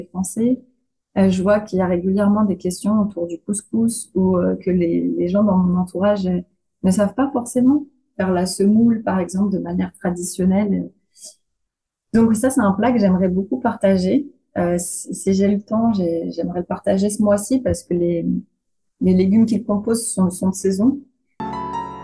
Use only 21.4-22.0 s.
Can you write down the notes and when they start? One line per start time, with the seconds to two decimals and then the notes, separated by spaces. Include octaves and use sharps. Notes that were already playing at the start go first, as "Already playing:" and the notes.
Already playing: D2 C#3 F#3 A3 A5
21.53 B5
21.73 A#5